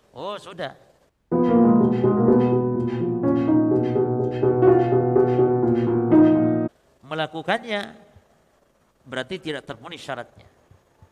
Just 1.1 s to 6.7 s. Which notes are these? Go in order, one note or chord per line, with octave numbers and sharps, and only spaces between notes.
F3 B3
A#3
A#2
G#3
B2
B2 G#3
A#3
B2 B3
B2
A#2
F3
A#2 C#4
A#2 D#4
B2
B2
B2
B2
F#4
B2 F4
B2
B2
B2
A#2
A#2
F3 D#4
A#2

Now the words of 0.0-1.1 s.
Oh, sudah.